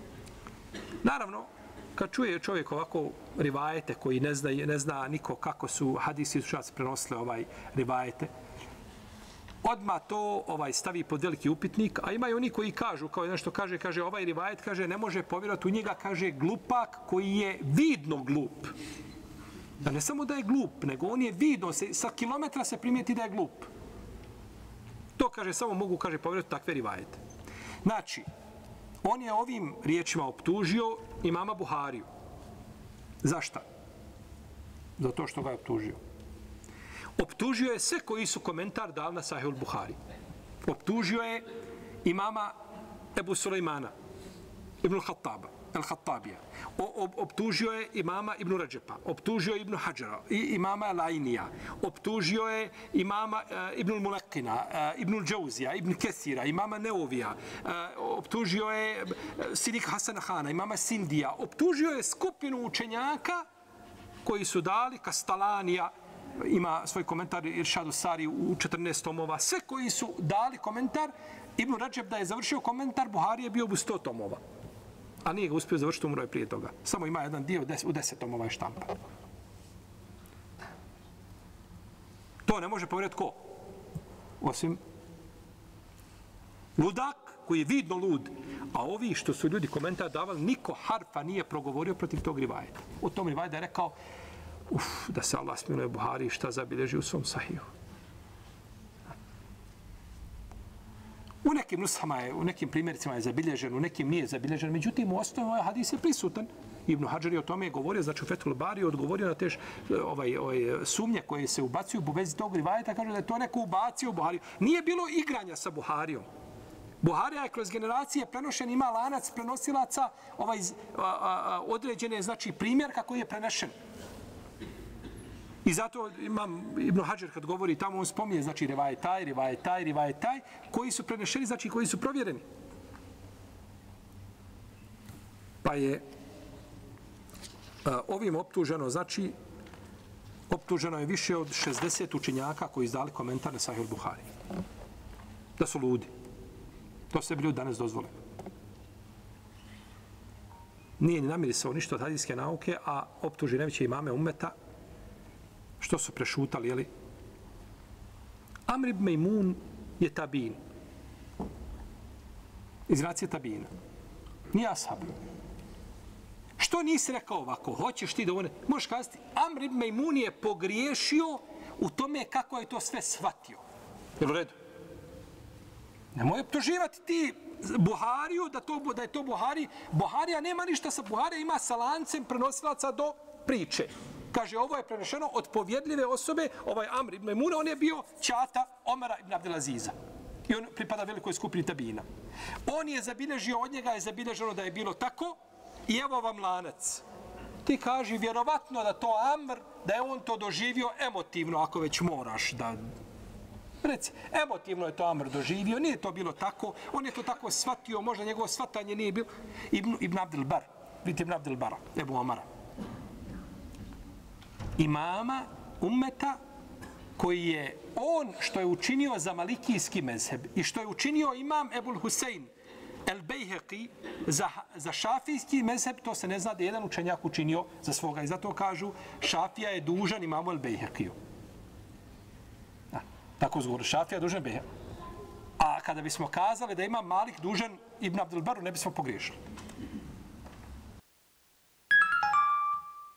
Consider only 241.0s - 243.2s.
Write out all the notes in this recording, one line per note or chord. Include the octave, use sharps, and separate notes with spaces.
G#6
E6
F6
G#5
D6